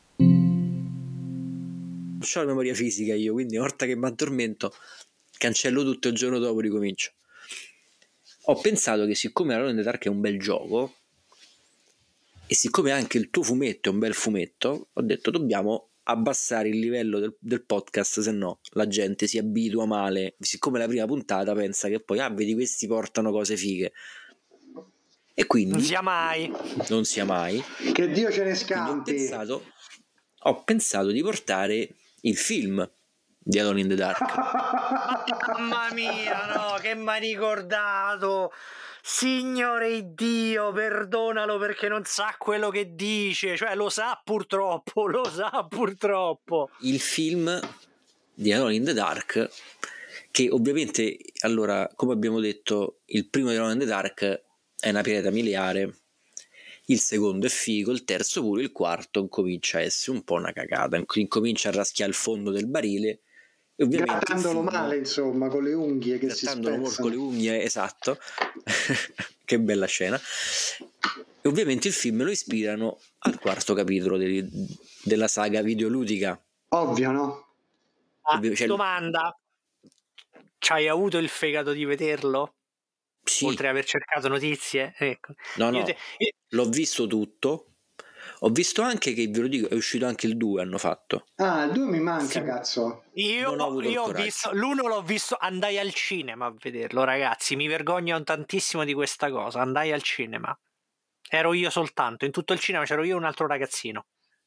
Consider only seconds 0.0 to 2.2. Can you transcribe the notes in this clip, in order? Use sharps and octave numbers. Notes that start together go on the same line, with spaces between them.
C3 F3 C4